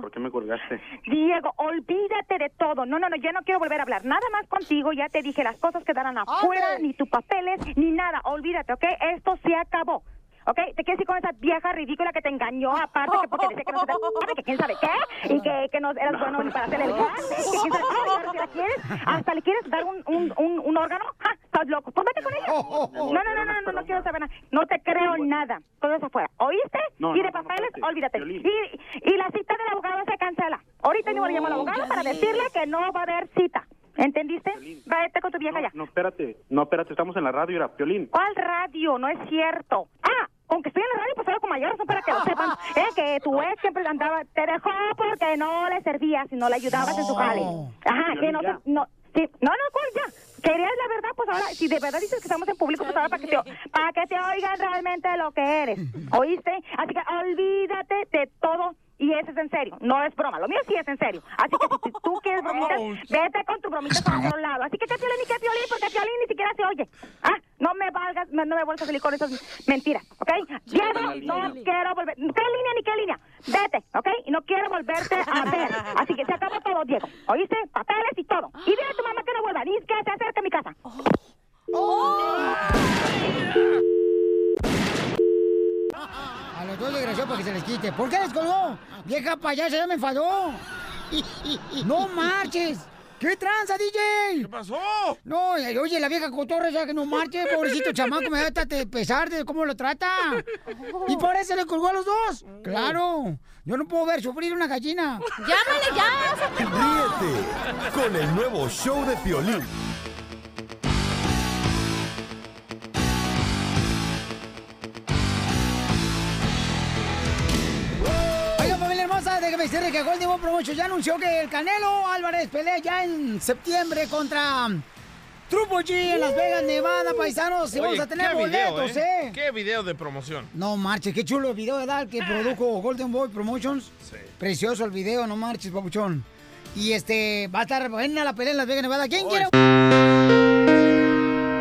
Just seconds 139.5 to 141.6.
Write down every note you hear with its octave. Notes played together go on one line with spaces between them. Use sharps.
C3
C4
A#4
D#4